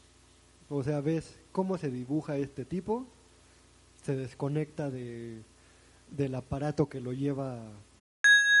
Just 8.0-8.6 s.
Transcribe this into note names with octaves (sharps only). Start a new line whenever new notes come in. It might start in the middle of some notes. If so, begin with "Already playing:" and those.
G#6